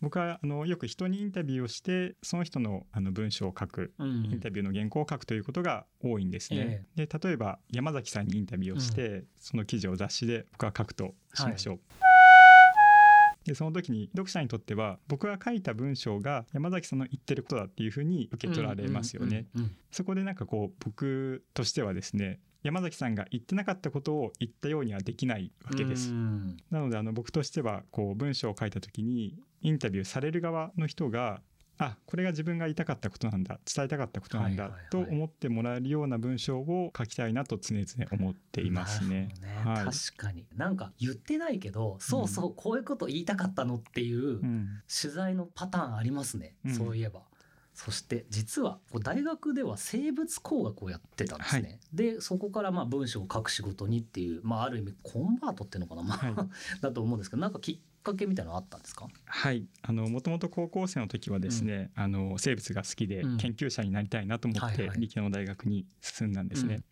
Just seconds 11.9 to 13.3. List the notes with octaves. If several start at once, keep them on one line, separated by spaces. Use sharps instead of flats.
F#5
G#5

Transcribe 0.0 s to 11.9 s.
僕はあのよく人にインタビューをしてその人のあの文章を書く、インタビューの原稿を書くということが多いんですね。で例えば山崎さんにインタビューをして、その記事を雑誌で僕は書くとしましょう。